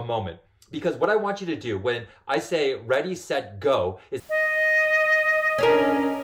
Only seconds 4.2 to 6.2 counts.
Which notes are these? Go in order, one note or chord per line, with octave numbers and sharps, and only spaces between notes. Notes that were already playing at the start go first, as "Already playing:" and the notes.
D#5
C#4 D4 A#4